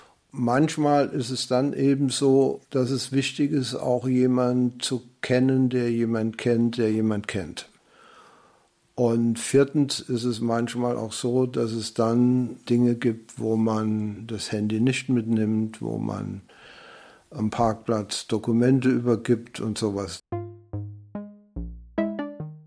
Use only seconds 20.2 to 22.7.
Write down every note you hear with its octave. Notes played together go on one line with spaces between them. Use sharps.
G#2 F4 F5
G#2
G#3
A#1
G#3 E4 E5
D4 D5
D#3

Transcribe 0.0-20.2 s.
manchmal ist es dann eben so, dass es wichtig ist, auch jemanden zu kennen, der jemand kennt, der jemand kennt. Und viertens ist es manchmal auch so, dass es dann Dinge gibt, wo man das Handy nicht mitnimmt, wo man am Parkplatz Dokumente übergibt und sowas.